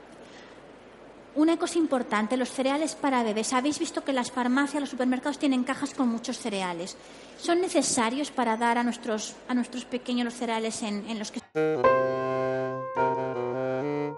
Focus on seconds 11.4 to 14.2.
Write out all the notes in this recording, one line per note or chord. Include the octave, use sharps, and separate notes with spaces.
D#3
B2
C3 C5
C3 A#4
C3
B2
C3
D3